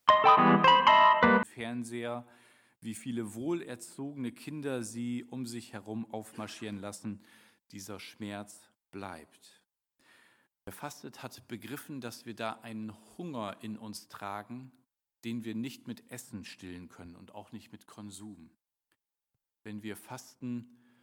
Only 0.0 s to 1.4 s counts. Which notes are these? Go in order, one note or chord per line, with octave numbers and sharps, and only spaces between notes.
D#5 C6
A4 G5 B5 D#6
E3 G3 G#3 B3
C5 B5
D#5 E5 A5 B5 C6
G3 A3 A#3 B4